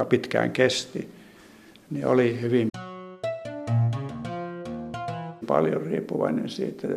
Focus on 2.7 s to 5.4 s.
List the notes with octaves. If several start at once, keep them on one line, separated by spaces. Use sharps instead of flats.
F#3
E5
D4
A#2
C#3
D#2
F3
D#2
F4
E3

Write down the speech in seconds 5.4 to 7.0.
paljon riippuvainen siitä,